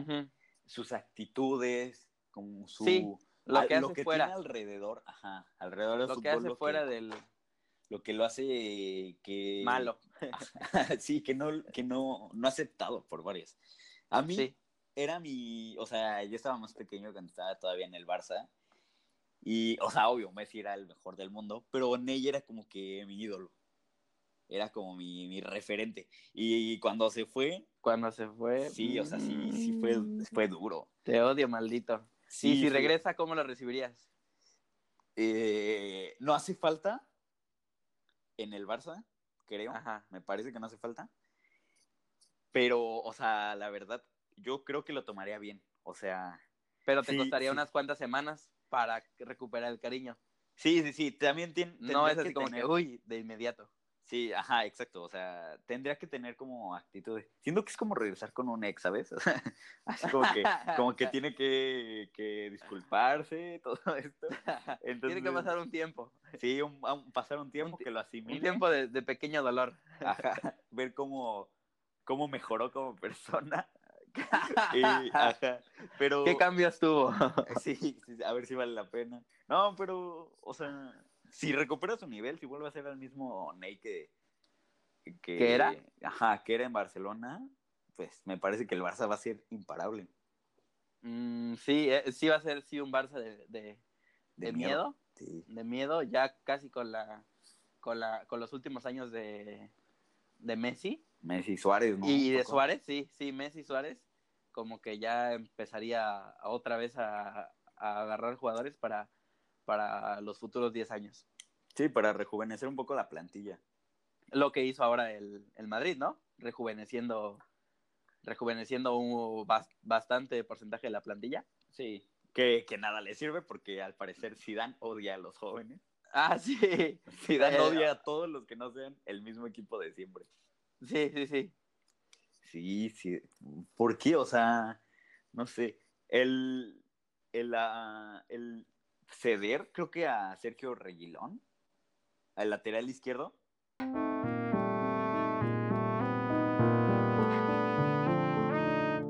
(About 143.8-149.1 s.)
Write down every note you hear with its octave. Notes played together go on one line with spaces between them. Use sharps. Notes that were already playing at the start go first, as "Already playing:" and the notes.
Already playing: C4
A3 D#4
A#2 A#3
G3 A3
C4
D#4
A#2 G#3
G3 A3
B3 C4
D#4
A#2
G3
A3
D4
D3
F3 C4
A3
D#4
D4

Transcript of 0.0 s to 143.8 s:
sus actitudes, como su... Sí, lo al- que hace fuera. tiene alrededor, ajá, alrededor del Lo que hace fuera del lo que lo hace que... malo. sí, que no, que no, no aceptado por varios. A mí Sí. era mi, o sea, yo estaba más pequeño cuando estaba todavía en el Barça. Y, o sea, obvio, Messi era el mejor del mundo, pero Ney era como que mi ídolo. Era como mi, mi referente. Y, cuando se fue, Cuando se fue. sí, o sea, sí, sí fue, fue duro. Te odio, maldito. Sí, y si sí. regresa, ¿cómo lo recibirías? Eh, no hace falta en el Barça, creo. Ajá. Me parece que no hace falta. Pero, o sea, la verdad, yo creo que lo tomaría bien. O sea, Pero te Sí, costaría unas cuantas semanas para recuperar el cariño. sí, sí, sí. También tiene. No es así como tener- que, uy, de inmediato. Sí, ajá, exacto. O sea, tendría que tener como actitud de... Siento que es como regresar con un ex, ¿sabes? O sea, así como que, como que tiene que, que disculparse, todo esto. Entonces, tiene que pasar un tiempo. Sí, un, pasar un tiempo que lo asimile. Un tiempo de, de, pequeño dolor. Ajá, ver cómo, cómo mejoró como persona. y, ajá, pero... ¿Qué cambios tuvo? sí, sí, a ver si vale la pena. No, pero, o sea si recupera su nivel, si vuelve a ser el mismo Ney que, que, era, ajá, que era en Barcelona, pues me parece que el Barça va a ser imparable. Mm, sí, eh, sí va a ser sí un Barça de, de, miedo, de miedo, ya casi con la con la con los últimos años de, de Messi. Messi Suárez, ¿no? Y de Suárez, sí, sí, Messi Suárez, como que ya empezaría otra vez a, a agarrar jugadores para para los futuros 10 años. Sí, para rejuvenecer un poco la plantilla. Lo que hizo ahora el, el Madrid, ¿no? Rejuveneciendo, rejuveneciendo un bastante porcentaje de la plantilla. Sí, que, que, nada le sirve porque al parecer Zidane odia a los jóvenes. Ah, sí. Zidane odia a todos los que no sean el mismo equipo de siempre. Sí, sí, sí. Sí, sí. ¿Por qué? O sea, no sé. El, el, uh, el, ceder, creo que a Sergio Reguilón, al lateral izquierdo.